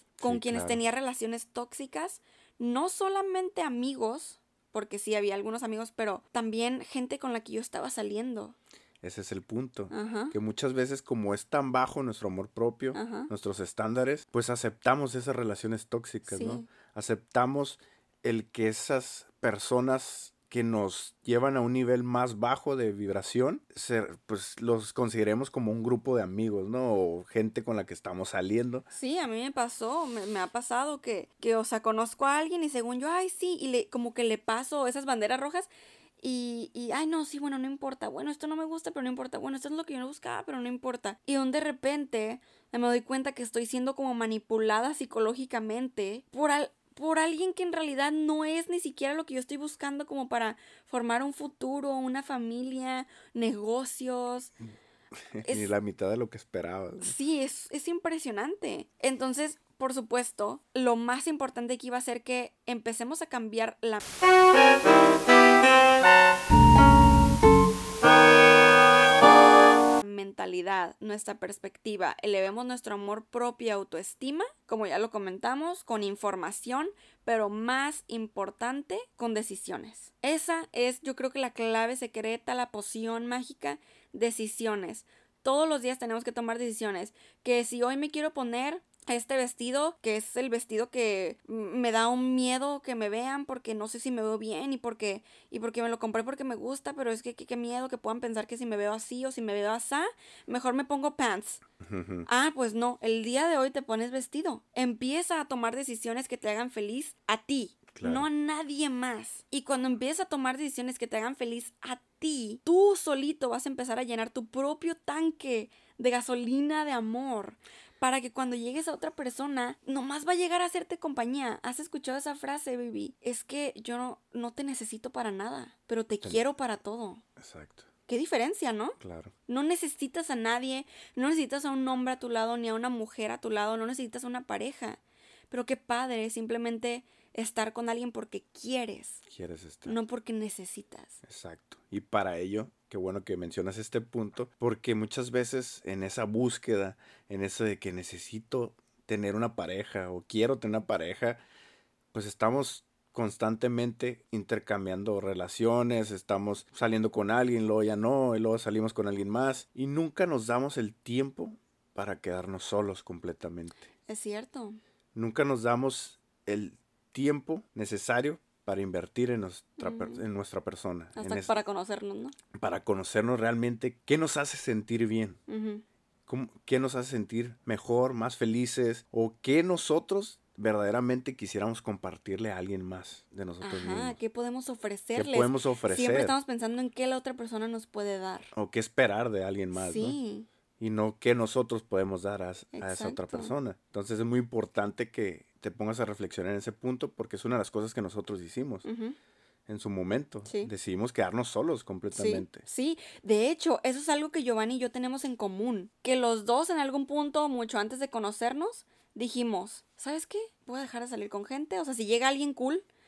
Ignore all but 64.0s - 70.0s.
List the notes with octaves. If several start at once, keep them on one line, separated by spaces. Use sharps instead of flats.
F#4
C4 C#4 A#4 G#5
D#3 G3 C4 E4
B3 E4 G4
C4
F#3 F#5 A5 A#5 C6
E1 C2 A3 D4 A#5
C#4 G#5
F#1 D3 F#3 C#4 A4 C6
D#3 B3 C#5 G5
A#3 D4 F#4 G#4 D5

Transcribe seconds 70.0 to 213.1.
mentalidad, nuestra perspectiva, elevemos nuestro amor propio y autoestima, como ya lo comentamos, con información, pero más importante, con decisiones. Esa es, yo creo que la clave secreta, la poción mágica, decisiones. Todos los días tenemos que tomar decisiones. Que si hoy me quiero poner este vestido, que es el vestido que me da un miedo que me vean porque no sé si me veo bien y porque, y porque me lo compré porque me gusta, pero es que qué miedo que puedan pensar que si me veo así o si me veo así, mejor me pongo pants. Ah, pues no, el día de hoy te pones vestido. Empieza a tomar decisiones que te hagan feliz a ti, Claro. no a nadie más. Y cuando empiezas a tomar decisiones que te hagan feliz a ti, tú solito vas a empezar a llenar tu propio tanque de gasolina de amor. Para que cuando llegues a otra persona, nomás va a llegar a hacerte compañía. ¿Has escuchado esa frase, baby? Es que yo no, no te necesito para nada, pero te quiero para todo. Exacto, Qué diferencia, ¿no? claro. No necesitas a nadie, no necesitas a un hombre a tu lado, ni a una mujer a tu lado, no necesitas a una pareja. Pero qué padre simplemente estar con alguien porque quieres, Quieres estar. no porque necesitas. Exacto. Y para ello, qué bueno que mencionas este punto, porque muchas veces en esa búsqueda, en eso de que necesito tener una pareja o quiero tener una pareja, pues estamos constantemente intercambiando relaciones, estamos saliendo con alguien, luego ya no, y luego salimos con alguien más, y nunca nos damos el tiempo para quedarnos solos completamente. Es cierto. Nunca nos damos el tiempo necesario para invertir en nuestra, en nuestra persona. en Hasta es- para conocernos, ¿no? para conocernos realmente qué nos hace sentir bien, cómo- qué nos hace sentir mejor, más felices, o qué nosotros verdaderamente quisiéramos compartirle a alguien más de nosotros Ajá, mismos. ¿qué podemos ofrecerles? podemos ofrecer? Siempre estamos pensando en qué la otra persona nos puede dar. O qué esperar de alguien más, ¿no? sí, Y no qué nosotros podemos dar a, a esa otra persona. Entonces es muy importante que te pongas a reflexionar en ese punto porque es una de las cosas que nosotros hicimos. en su momento. Sí. Decidimos quedarnos solos completamente. Sí, sí, de hecho, eso es algo que Giovanni y yo tenemos en común. Que los dos en algún punto, mucho antes de conocernos, dijimos, ¿sabes qué? Voy a dejar de salir con gente. O sea, si llega alguien cool,